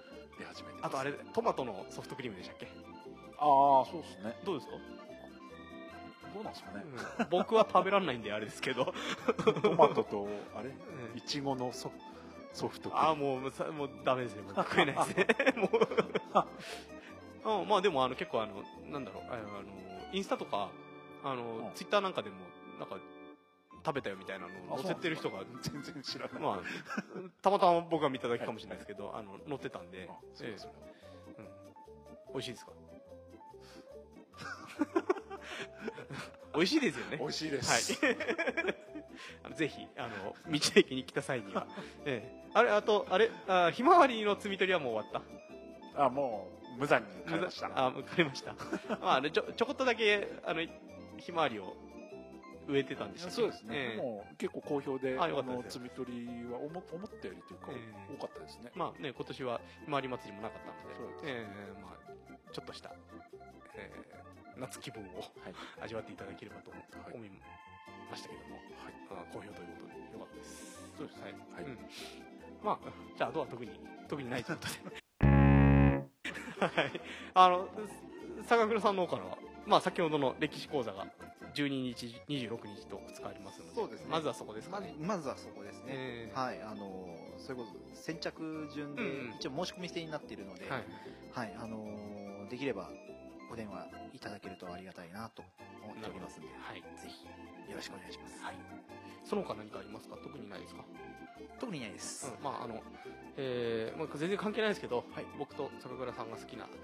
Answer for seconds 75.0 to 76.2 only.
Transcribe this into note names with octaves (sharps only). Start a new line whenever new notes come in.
C#2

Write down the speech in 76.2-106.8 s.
とで。はい。あの坂倉さんの方からはまあ先ほどの歴史講座が 12日26日と2日ありますのでそうです、ね、まずはそこですかね。まずはそこですね、えー、はいあのそれこそ先着順で一応申し込み制になっているので、うん、はい、はい、あのできればお電話いただけるとありがたいなと思っておりますので、はい、ぜひよろしくお願いします、はい、その他何かありますか？特にないですか？特にないです、うん、まああのえーまあ、全然関係ないですけど、はい、僕と坂倉さんが好きな